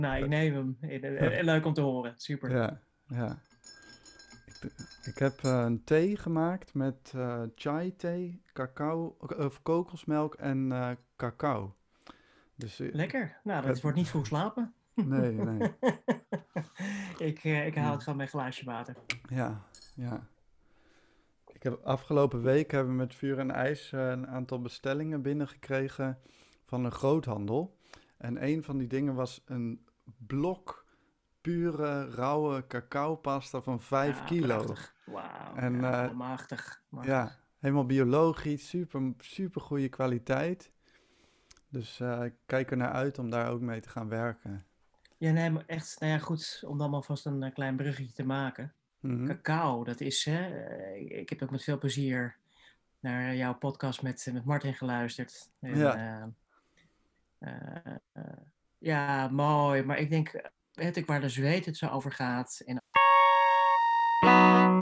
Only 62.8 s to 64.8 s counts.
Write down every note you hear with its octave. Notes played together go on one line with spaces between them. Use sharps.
C#5 A#5
F#3 B3 D#4